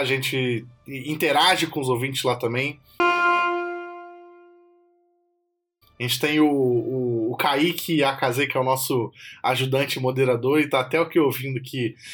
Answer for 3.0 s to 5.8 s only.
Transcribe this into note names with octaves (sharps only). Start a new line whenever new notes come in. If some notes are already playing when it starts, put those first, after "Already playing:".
Already playing: F4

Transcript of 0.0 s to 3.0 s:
A gente interage com os ouvintes lá também.